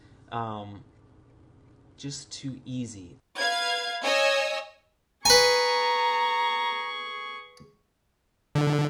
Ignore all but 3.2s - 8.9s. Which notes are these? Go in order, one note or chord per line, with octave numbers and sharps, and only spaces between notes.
B4 F5 G#6
C#5 D#5 G#5 E6
G#4 B4 G#5 A#5 C#6
D3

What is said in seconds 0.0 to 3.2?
Um, just too easy.